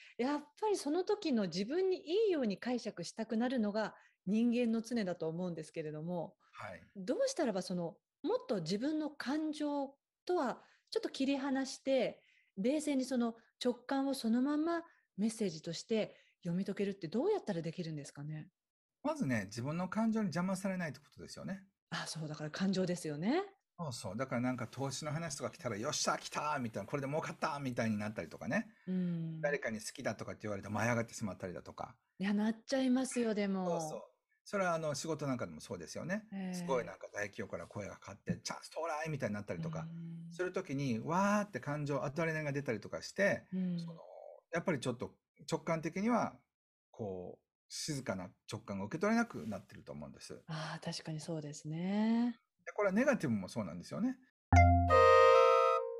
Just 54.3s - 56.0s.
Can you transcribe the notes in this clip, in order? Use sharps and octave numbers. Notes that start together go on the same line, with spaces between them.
F2 F5
A#4 C5 D#5
E5 D#6